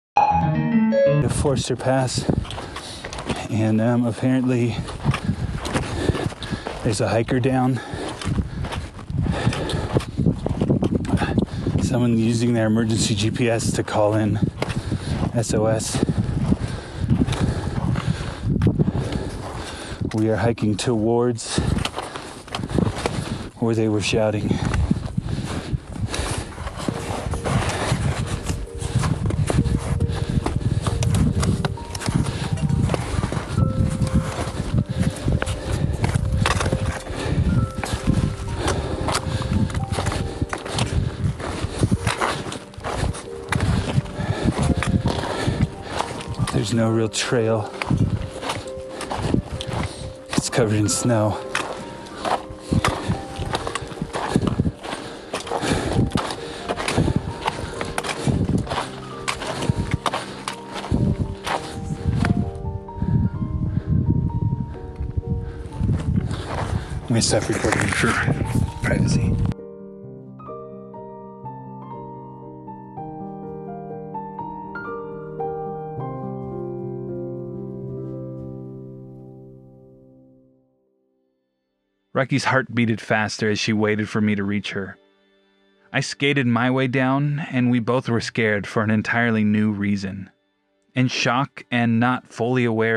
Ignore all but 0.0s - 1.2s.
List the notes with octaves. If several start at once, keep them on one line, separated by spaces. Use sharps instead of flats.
G#5
E2
D#3
A#3
A3
C#5
D3